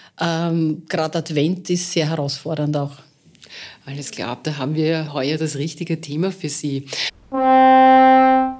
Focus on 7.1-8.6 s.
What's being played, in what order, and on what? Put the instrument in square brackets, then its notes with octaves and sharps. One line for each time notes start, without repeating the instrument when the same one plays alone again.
[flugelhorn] C4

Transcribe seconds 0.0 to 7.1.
ähm, gerade Advent ist sehr herausfordernd auch. Alles klar, da haben wir heuer das richtige Thema für Sie.